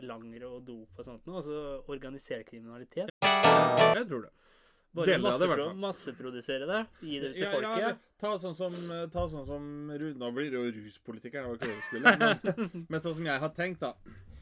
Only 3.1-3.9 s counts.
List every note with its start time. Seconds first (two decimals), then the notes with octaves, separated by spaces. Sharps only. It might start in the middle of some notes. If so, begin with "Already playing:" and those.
3.22 G3 G#4 D5 E5 F#5
3.43 B2 E3 G3 A#3 D4 A4
3.56 D#4
3.77 E3 A3 D5